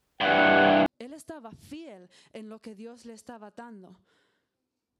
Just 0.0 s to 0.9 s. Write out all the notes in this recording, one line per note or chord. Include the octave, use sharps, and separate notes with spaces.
G2 E3 F#5